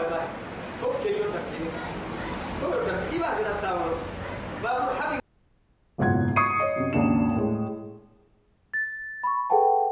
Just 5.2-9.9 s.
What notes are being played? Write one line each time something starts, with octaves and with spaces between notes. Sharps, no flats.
F#1 B1 G#2 F4 F#5 G#6
C#6 D#6 G#6 C7 C#7 D#7
C#5 D#5
F#2 C3
G#1 D#2 C#3 A#3 D4 E7
A2 G#3
A6
B5 C#6
G#4 A4 B4 F#5 G5 A5